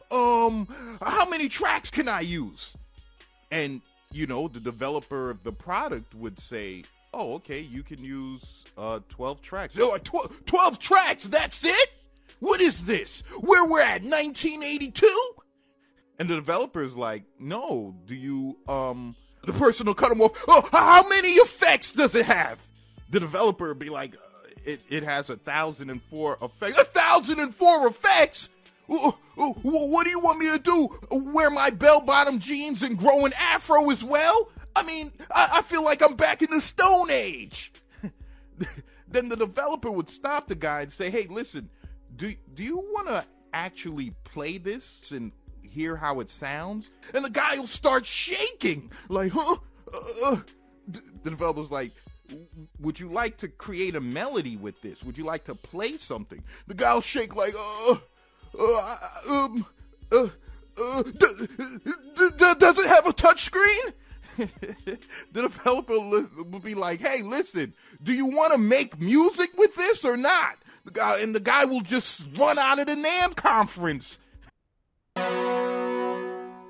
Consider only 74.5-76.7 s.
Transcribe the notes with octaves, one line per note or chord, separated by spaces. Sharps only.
F#3 B3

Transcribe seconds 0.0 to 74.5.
Um, how many tracks can I use?" And you know, the developer of the product would say, "Oh, okay, you can use uh 12 tracks." Oh, 12, 12 tracks. That's it? What is this? Where we're at 1982? And the developer's like, "No, do you um the person will cut him off. Oh, how many effects does it have? The developer would be like, uh, it, it has a thousand and four effects. A thousand and four effects? What do you want me to do? Wear my bell bottom jeans and grow an afro as well? I mean, I, I feel like I'm back in the Stone Age. then the developer would stop the guy and say, "Hey, listen, do do you want to actually play this and hear how it sounds?" And the guy will start shaking, like, "Huh?" Uh, uh. the developer's like, "Would you like to create a melody with this? Would you like to play something?" The guy'll shake like, "Uh." uh, um, uh, uh, d- d- d- does it have a touchscreen? The developer will be like, "Hey, listen, do you want to make music with this or not?" And the guy will just run out of the NAMM conference,